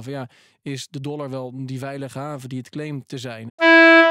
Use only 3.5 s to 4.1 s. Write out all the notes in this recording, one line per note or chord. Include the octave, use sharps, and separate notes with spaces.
E4